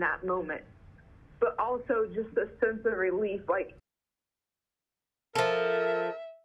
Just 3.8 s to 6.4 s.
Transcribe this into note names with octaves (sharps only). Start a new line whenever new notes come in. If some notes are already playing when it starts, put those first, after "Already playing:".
F3 A4 A#4 E5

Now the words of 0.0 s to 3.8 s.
that moment, but also just a sense of relief. Like,